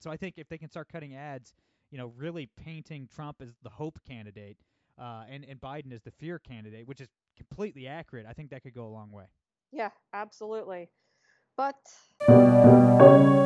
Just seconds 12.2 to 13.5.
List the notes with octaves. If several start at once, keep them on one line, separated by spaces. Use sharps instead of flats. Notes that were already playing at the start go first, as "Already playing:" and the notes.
Already playing: D5
B2 G3
B2 G3
C#3 G3 C#5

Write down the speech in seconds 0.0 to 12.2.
So I think if they can start cutting ads, you know, really painting Trump as the hope candidate uh, and, and Biden as the fear candidate, which is completely accurate, I think that could go a long way. Yeah, absolutely. But